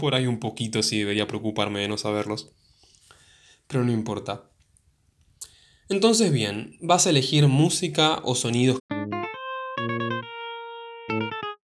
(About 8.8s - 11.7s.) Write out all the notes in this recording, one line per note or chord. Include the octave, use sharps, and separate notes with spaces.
G#2 D4
F4
A4
C5
A#2 C#5
C#5
C#5
C5
A#4
A2 A4
A#4
A4
G#4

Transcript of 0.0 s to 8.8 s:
por ahí un poquito sí debería preocuparme de no saberlos, pero no importa. Entonces bien, vas a elegir música o sonidos